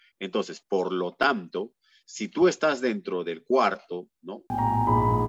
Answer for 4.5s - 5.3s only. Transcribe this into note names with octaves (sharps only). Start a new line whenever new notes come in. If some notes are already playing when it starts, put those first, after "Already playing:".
Already playing: A#1 A2 B3 G5 G#5
A#5
A#1 G#2 F3 B5